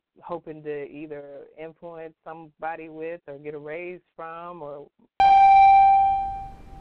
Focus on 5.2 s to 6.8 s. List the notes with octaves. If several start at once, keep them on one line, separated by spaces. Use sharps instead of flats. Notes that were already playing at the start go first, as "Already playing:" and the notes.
Already playing: G5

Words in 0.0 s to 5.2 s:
hoping to either influence somebody with or get a raise from or